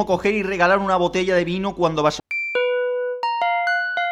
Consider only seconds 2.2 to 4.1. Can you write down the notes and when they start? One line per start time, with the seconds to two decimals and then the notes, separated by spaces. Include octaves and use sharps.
2.31 D7
2.55 B4
3.23 A#5
3.42 F5
3.67 F#6
3.97 F5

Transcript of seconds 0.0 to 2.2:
coger y regalar una botella de vino cuando vas